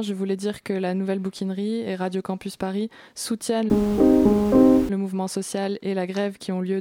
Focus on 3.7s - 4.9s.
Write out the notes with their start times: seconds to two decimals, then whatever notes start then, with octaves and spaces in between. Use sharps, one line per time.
3.71 G#3
3.98 C4 D#4 G4
4.25 G#3
4.52 C4 D#4 G4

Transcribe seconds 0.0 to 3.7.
je voulais dire que la Nouvelle Bouquinerie et Radio Campus Paris soutiennent